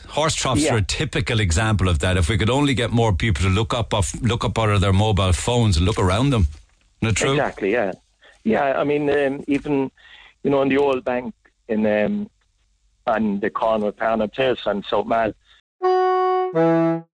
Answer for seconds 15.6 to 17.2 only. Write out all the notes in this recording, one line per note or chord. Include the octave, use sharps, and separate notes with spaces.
F#4
E3